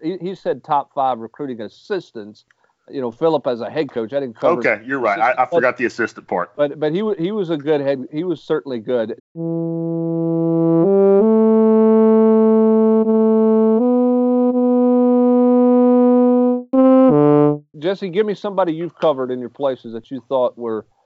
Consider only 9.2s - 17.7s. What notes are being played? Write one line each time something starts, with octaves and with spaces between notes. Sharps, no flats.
E3
G3
A3
A3
B3
B3
C4
D3